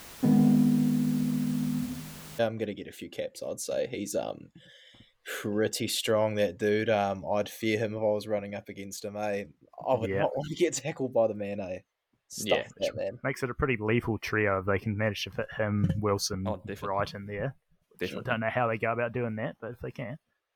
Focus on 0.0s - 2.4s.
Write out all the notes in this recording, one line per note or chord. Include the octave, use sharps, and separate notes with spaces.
D#3 G#3 B3 C4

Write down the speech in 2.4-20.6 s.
I'm going to get a few caps. I'd say he's um pretty strong. That dude. Um, I'd fear him if I was running up against him. Eh? I would Yeah. not want to get tackled by the man. Eh? Stuff Yeah, that man. Makes it a pretty lethal trio if they can manage to fit him, Wilson, Oh, definitely. In there. I don't know how they go about doing that, but if they can,